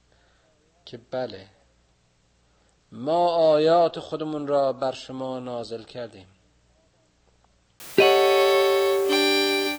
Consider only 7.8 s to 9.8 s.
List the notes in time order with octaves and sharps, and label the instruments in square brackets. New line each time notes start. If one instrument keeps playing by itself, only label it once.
[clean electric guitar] G4 D#5 F#5 [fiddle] A4 C#5
[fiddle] D4 G5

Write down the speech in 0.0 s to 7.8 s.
که بله ما آیات خودمون را بر شما نازل کردیم.